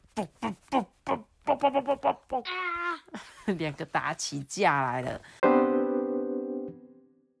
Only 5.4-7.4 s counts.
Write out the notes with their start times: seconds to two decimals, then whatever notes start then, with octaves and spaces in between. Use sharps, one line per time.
5.43 B3 C4 D4 G4 B4 C5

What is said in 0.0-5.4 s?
不不不不不不不不不不！啊！两个打起架来了，